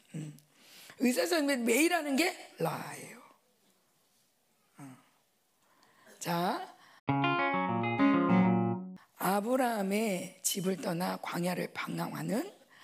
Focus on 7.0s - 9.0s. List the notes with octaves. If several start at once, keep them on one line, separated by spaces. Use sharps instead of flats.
C#3
F4
C#4
F#3
A#2
G#4
G#3 C#4
F3
A#2 F#3
A#2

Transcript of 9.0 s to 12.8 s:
아브라함의 집을 떠나 광야를 방황하는